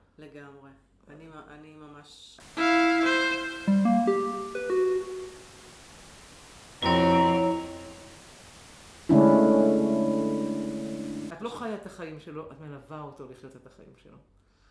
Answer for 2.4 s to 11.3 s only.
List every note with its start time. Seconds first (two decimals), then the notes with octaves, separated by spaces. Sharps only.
2.57 E4 F5
3.04 C5
3.68 G3
3.85 A#3
4.07 G4
4.55 B4
4.70 F#4
6.83 F2 B2 C4 E4 C#5 A#5
9.09 D3 G#3 A3 C#4 D4 E4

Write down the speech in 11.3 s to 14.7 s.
את לא חיה את החיים שלו, את מלווה אותו לחיות את החיים שלו.